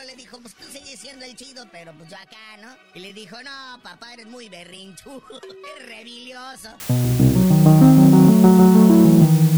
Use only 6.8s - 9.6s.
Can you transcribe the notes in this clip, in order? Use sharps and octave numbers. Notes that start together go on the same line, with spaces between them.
B2
C2
C2
F#3
D#3
D#3
C4
F#3
F#3
A3
F#3
F#3
A3
E4
E3
D#3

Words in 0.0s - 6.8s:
Le dijo, pues tú sigues siendo el chido, pero pues yo acá, ¿no? Y le dijo, no, papá, eres muy berrinchu. eres revilioso.